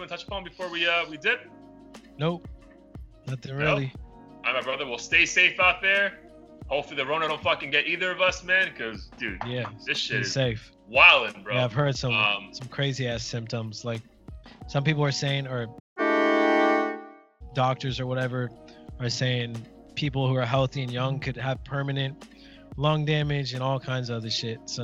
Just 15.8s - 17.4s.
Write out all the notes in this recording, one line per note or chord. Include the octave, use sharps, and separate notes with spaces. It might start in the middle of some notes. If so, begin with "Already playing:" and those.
G#3 A3 D4 E4 F#4 G4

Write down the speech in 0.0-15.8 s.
you want to touch upon before we uh we dip? nope, nothing Nope. really. All right, my brother. Well, stay safe out there. Hopefully the Rona don't fucking get either of us, man. Cause dude, Yeah, this shit is safe. wildin', bro. Yeah, I've heard some Um, some crazy ass symptoms. Like some people are saying, or